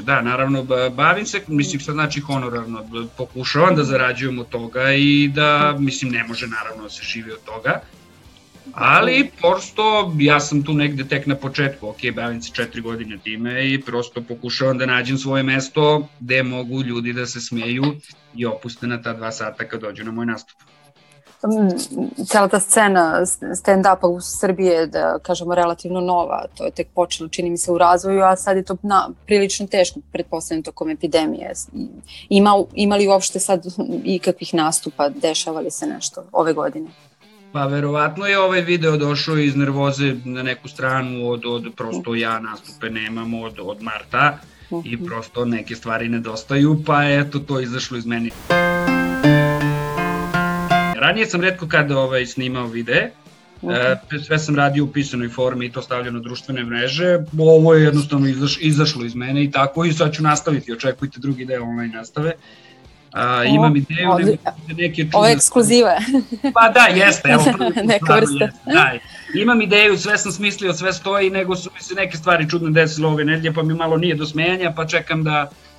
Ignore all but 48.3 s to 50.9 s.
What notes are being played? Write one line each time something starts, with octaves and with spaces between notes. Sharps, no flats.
F3 C5
C4
D3 D5
D3
F3
F3
F3 F5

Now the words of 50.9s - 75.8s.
Ranije sam redko kada ovaj, snimao videe, Okay. E, sve sam radio u pisanoj formi i to stavljao na društvene mreže. Ovo je jednostavno izaš, izašlo iz mene i tako i sad ću nastaviti. Očekujte drugi deo online nastave. A, imam ideju ovdje, da neke čudne... Ovo je ekskluziva. pa da, jeste. Evo, Neka vrsta. Da, imam ideju, sve sam smislio, sve stoji, nego su mi se neke stvari čudne desile ove nedelje, pa mi malo nije do smejanja, pa čekam da,